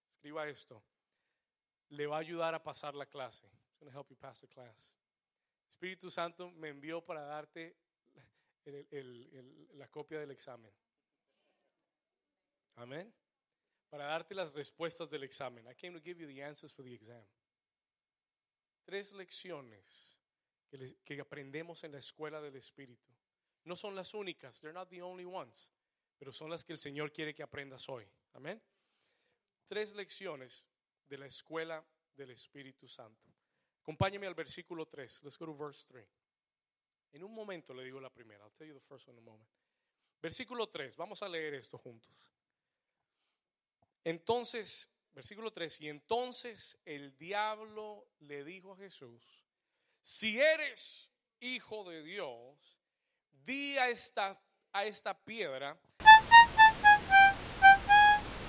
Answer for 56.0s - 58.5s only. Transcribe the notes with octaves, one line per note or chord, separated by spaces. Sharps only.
A5
A#5
A5
G#5
G5
G5
G#5